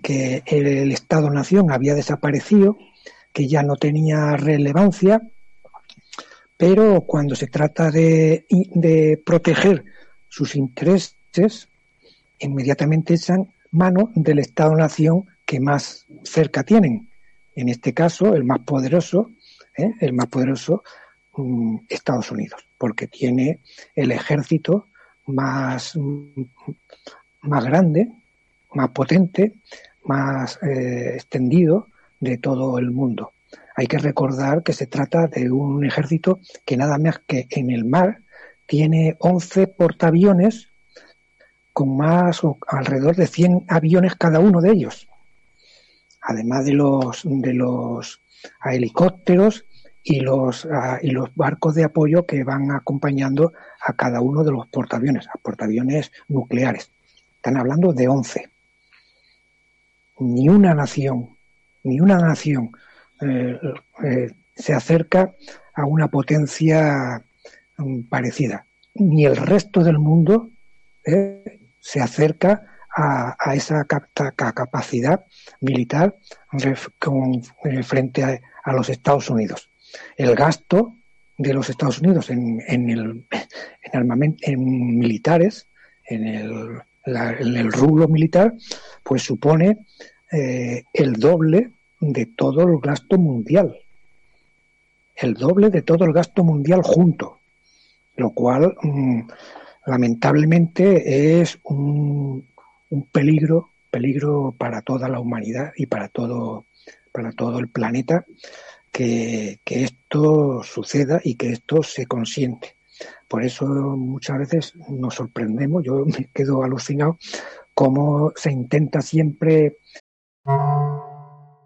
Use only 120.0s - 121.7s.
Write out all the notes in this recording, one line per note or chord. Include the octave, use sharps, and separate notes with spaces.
C#3
D3